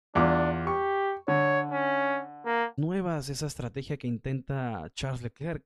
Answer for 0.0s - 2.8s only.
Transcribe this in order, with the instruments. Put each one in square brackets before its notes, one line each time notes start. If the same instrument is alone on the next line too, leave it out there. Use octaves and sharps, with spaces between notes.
[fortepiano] E2 F4 D6 [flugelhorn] D4
[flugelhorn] G4 [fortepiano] C#6
[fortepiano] D3 [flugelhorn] C#5
[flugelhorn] C#4
A#3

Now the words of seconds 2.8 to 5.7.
nuevas, esa estrategia que intenta Charles Leclerc